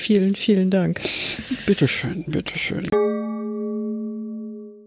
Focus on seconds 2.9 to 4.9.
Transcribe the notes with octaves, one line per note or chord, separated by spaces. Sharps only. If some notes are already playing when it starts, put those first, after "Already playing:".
A3 G#4